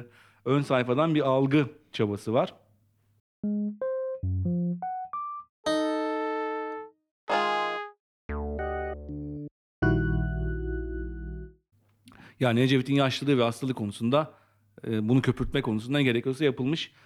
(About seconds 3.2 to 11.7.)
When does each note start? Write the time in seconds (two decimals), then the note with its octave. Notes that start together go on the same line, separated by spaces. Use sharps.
3.44 G#3
3.82 C5
4.23 F#2
4.45 F3
4.82 F#5
5.13 D6
5.67 D#4 A4
7.30 D#3 G#3 F4 G#4
8.29 D2 A3
8.59 G4 D#5 F#5
9.09 D3
9.82 A#1 D#3 G3 E4 F#4 F#6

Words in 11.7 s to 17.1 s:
Yani Ecevit'in yaşlılığı ve hastalığı konusunda e, bunu köpürtme konusunda gerekiyorsa yapılmış.